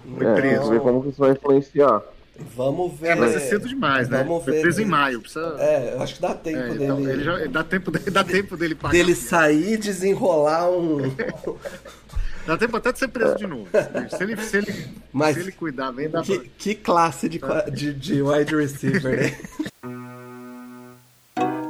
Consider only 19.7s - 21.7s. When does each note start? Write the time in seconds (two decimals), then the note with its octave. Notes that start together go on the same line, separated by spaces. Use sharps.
19.83 B2
21.37 C3 D#4 F#4 B4 F#5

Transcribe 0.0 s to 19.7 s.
Foi É, preso. que ver como que isso vai influenciar. Vamos ver. É, mas é cedo demais, né? Vamos Foi ver. preso em maio. Precisa... É, eu acho que dá tempo É, dele. então, ele já, dá, tempo, de- dá tempo dele pagar. Dele sair e desenrolar um. Dá tempo até de ser preso de novo. Se ele, se ele, Mas- se ele cuidar bem, dá que, que classe de, qua- de, de wide receiver, né?